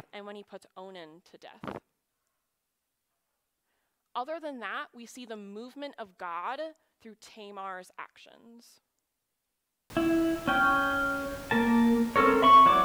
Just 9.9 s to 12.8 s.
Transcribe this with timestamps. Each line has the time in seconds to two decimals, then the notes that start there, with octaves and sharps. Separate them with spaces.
9.97 E4
10.48 C#4 G5
11.51 A#3 A#4 A5
12.16 C4 C#4 A4 A#4 C#5
12.42 E5 B5 C#6
12.66 F#3 E4 C#5 D5 D6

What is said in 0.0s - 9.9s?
and when he puts Onan to death. Other than that, we see the movement of God through Tamar's actions.